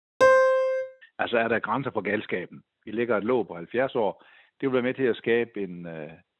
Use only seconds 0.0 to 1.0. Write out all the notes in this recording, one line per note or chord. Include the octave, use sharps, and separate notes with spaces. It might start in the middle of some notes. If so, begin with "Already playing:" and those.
C5